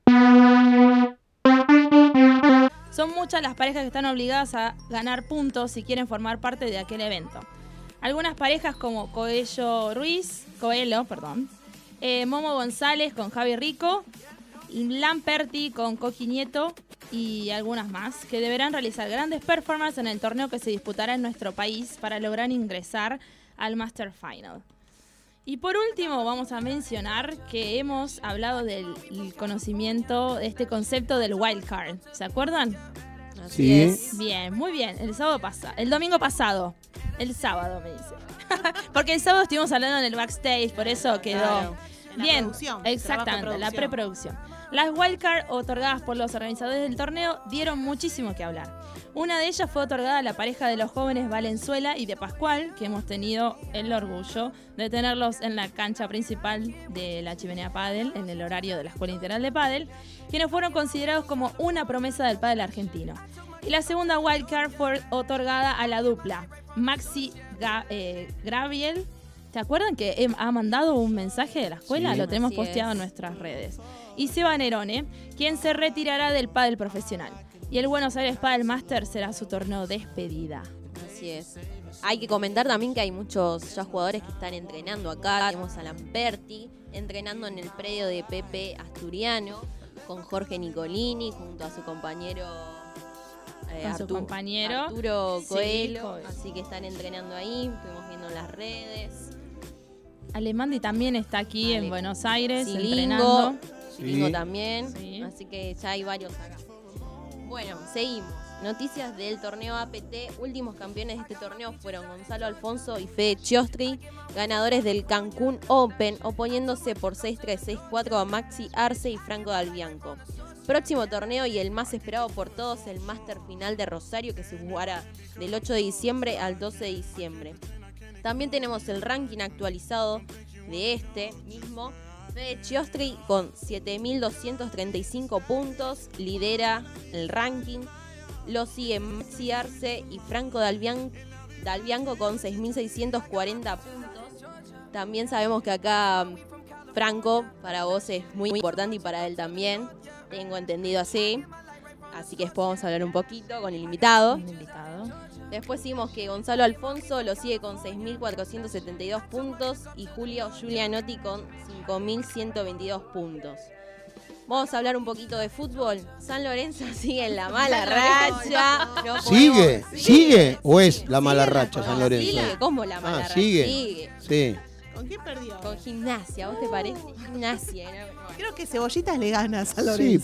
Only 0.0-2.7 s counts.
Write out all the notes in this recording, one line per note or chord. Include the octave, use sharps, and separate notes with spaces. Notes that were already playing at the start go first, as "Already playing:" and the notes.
B3
C4
D4
D4
C4
D4
C4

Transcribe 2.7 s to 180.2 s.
Son muchas las parejas que están obligadas a ganar puntos si quieren formar parte de aquel evento. Algunas parejas como Coelho Ruiz, Coelho, perdón, eh, Momo González con Javi Rico, Lamperti con Coqui Nieto y algunas más, que deberán realizar grandes performances en el torneo que se disputará en nuestro país para lograr ingresar al Master Final. Y por último vamos a mencionar que hemos hablado del el conocimiento de este concepto del wild card. ¿Se acuerdan? Así Sí. es. Bien, muy bien. El sábado pasado, el domingo pasado, el sábado me dice. Porque el sábado estuvimos hablando en el backstage, por eso quedó. Claro. En la Bien, producción, exactamente, la producción. preproducción. Las wildcard otorgadas por los organizadores del torneo dieron muchísimo que hablar. Una de ellas fue otorgada a la pareja de los jóvenes Valenzuela y de Pascual, que hemos tenido el orgullo de tenerlos en la cancha principal de la Chimenea Padel, en el horario de la Escuela Integral de Padel, quienes fueron considerados como una promesa del pádel argentino. Y la segunda wildcard fue otorgada a la dupla Maxi Ga- eh, Graviel. ¿Se acuerdan que ha mandado un mensaje de la escuela? Sí. Lo tenemos posteado en es. nuestras redes. Y Seba Nerone, quien se retirará del pádel profesional. Y el Buenos Aires Padel Master será su torneo despedida. Así es. Hay que comentar también que hay muchos ya jugadores que están entrenando acá. Tenemos a Lamperti entrenando en el predio de Pepe Asturiano con Jorge Nicolini junto a su compañero eh, Con su compañero. Arturo Coelho. Así que están entrenando ahí. Estuvimos viendo en las redes. Alemandi también está aquí en Buenos Aires entrenando. Sí. también. Sí. Así que ya hay varios acá. Bueno, seguimos. Noticias del torneo APT. Últimos campeones de este torneo fueron Gonzalo Alfonso y Fede Chiostri, ganadores del Cancún Open, oponiéndose por 6-3, 6-4 a Maxi Arce y Franco Dalbianco. Próximo torneo y el más esperado por todos, el Master Final de Rosario, que se jugará del 8 de diciembre al 12 de diciembre. También tenemos el ranking actualizado de este mismo, Fede Chiostri con 7.235 puntos, lidera el ranking. Lo siguen Maxi Arce y Franco Dalbian- Dalbianco con 6.640 puntos. También sabemos que acá mm, Franco para vos es muy importante y para él también. Tengo entendido así. Así que después vamos a hablar un poquito con el invitado. invitado. Después seguimos que Gonzalo Alfonso lo sigue con 6.472 puntos y Julio Giulianotti con 5.122 puntos. Vamos a hablar un poquito de fútbol. San Lorenzo sigue en la mala racha. No ¿Sigue? ¿Sigue? ¿O es la mala racha San No, Lorenzo? Sigue, ¿cómo la mala Ah, racha? sigue. Sigue. Sí. ¿Con quién perdió? Con gimnasia, ¿vos te parece? Gimnasia. ¿no? Creo que Cebollitas le gana a San Sí, Lorenzo.